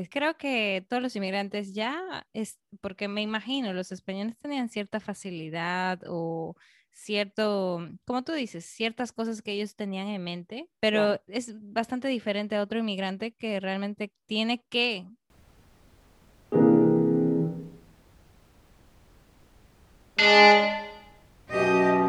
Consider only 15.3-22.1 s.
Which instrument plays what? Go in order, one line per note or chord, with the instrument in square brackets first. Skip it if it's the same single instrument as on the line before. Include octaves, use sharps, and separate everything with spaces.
[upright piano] C3 A#3 D4 [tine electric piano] E3 G#4
[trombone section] G#3 [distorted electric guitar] D4
[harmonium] F#2 B2 [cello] G4 D#5